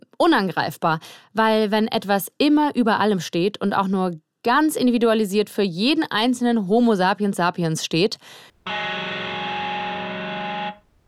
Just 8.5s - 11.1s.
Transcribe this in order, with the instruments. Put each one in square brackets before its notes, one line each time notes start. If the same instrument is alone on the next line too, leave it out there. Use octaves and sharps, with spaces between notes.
[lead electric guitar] F#3 G#3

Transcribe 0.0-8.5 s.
unangreifbar. Weil wenn etwas immer über allem steht und auch nur ganz individualisiert für jeden einzelnen Homo sapiens sapiens steht,